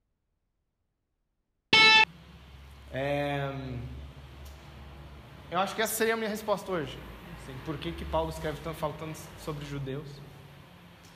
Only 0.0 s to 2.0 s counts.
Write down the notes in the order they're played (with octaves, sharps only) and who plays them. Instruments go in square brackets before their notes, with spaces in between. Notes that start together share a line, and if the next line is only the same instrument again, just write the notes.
[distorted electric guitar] A4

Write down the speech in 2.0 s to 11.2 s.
É, eu acho que essa seria a minha resposta hoje. Assim, por que, que Paulo escreve tanto, fala tanto sobre judeus?